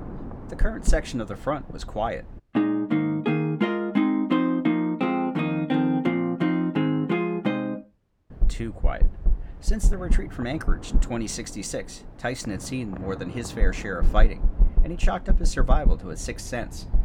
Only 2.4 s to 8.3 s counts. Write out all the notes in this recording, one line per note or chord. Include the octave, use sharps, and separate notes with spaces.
A#2 G#3 D#4
G#2 D#3 A#3 D#4
D#3 A#3 G#4
G#3 F4 A#4 D#5
G#3 C4 D#4
F3 C4 D#4 C5
F3 A#3 D#4
F2 F3 G#3 C4
F2 D#3 A#3 D#4
F2 D#3 C4
A#2 F3 C4
F2 F3 C4 D#4
G#2 D#3 G#3 C4
F3 G#3 F4 G#4
C3 G#3 D#4 C5 D#5